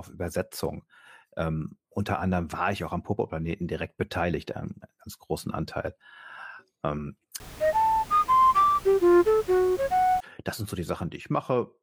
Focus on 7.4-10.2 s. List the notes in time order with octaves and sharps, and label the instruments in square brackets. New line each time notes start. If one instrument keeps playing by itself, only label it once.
[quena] D#5
A5
D#6
C6
D6
G4
F4
A4
F#4
C#5
F#5